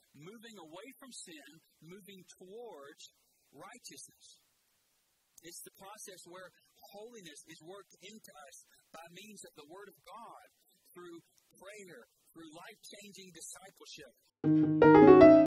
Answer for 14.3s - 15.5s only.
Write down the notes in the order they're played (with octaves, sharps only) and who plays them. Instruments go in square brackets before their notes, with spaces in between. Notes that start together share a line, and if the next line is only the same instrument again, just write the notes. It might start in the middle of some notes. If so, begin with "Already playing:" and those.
[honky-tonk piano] D#3
D#3
[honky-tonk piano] D#3 [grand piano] A#4
[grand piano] G#4
[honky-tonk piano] C#4
[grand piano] F#4
[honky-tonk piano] D#4 [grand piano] E5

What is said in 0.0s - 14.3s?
moving away from sin, moving towards righteousness. It's the process where holiness is worked into us by means of the Word of God through prayer, through life changing discipleship,